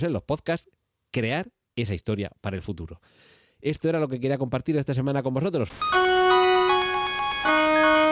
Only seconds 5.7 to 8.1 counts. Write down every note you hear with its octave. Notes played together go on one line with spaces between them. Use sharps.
D#6
F#4 C#6 F#6
B5 D#6
G#5 C#6
D#4 C#6 F#6
G#6
C#6 F#6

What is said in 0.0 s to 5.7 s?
en los podcasts, crear esa historia para el futuro. Esto era lo que quería compartir esta semana con vosotros.